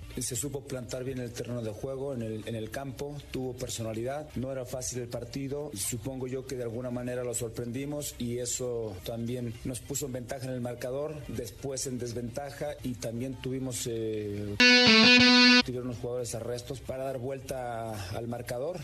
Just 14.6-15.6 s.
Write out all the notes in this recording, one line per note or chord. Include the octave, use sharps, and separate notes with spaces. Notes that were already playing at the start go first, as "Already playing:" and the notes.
Already playing: B3
A3
B3
B3